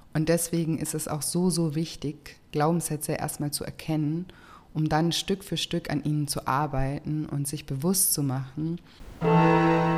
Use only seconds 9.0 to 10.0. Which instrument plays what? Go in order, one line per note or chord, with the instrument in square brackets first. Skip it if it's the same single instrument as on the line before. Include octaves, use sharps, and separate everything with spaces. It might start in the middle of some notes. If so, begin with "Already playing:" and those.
[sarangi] D#3 [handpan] E3 A4 [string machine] E4 B4 A#5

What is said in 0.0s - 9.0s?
Und deswegen ist es auch so, so wichtig, Glaubenssätze erstmal zu erkennen um dann Stück für Stück an ihnen zu arbeiten und sich bewusst zu machen,